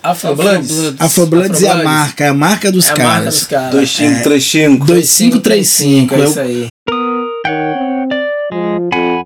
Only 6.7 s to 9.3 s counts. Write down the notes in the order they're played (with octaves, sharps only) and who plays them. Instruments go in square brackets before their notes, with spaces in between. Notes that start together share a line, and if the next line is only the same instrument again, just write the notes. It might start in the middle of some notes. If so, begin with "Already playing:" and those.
[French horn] B3 [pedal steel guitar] A#4 D#6
[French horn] D#3 [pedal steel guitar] C#5 F#5 G5
[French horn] C4
[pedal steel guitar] D5
[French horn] F3 [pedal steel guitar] G#3
[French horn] F2 [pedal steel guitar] F#5 G#5 B5